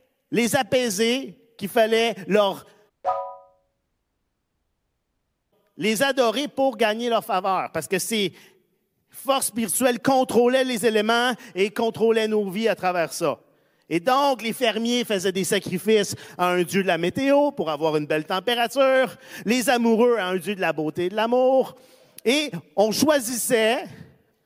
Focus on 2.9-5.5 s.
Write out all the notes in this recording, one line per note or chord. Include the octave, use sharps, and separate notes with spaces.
C#5 E5 F#5 G5 B5 D#6